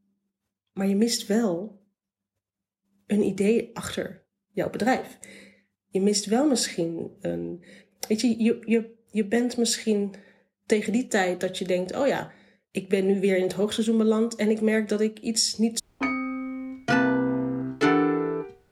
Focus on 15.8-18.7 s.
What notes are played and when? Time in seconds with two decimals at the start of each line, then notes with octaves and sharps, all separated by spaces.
16.01 C4 D#6 C#7
16.88 C2 C3 A#3 B4 A5
17.81 E3 D4 G4 A4 A#4 F#5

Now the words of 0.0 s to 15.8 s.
Maar je mist wel een idee achter jouw bedrijf. Je mist wel misschien een. Weet je, je, je, je bent misschien tegen die tijd dat je denkt: oh ja, ik ben nu weer in het hoogseizoen beland en ik merk dat ik iets niet